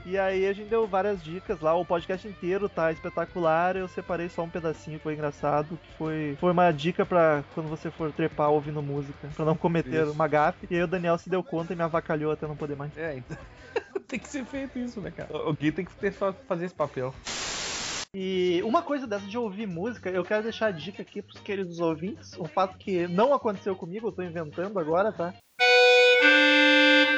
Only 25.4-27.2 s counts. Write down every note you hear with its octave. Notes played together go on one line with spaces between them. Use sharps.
B4 F#5
D4 C5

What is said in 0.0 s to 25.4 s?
E aí a gente deu várias dicas lá, o podcast inteiro tá espetacular, eu separei só um pedacinho que foi engraçado, que foi, foi uma dica pra quando você for trepar ouvindo música, pra não cometer Isso. uma gafe. E aí o Daniel se deu conta e me avacalhou até não poder mais. É, então. tem que ser feito isso, né, cara? Alguém tem que ter, fazer esse papel. E uma coisa dessa de ouvir música, eu quero deixar a dica aqui pros queridos ouvintes, um fato que não aconteceu comigo, eu tô inventando agora, tá?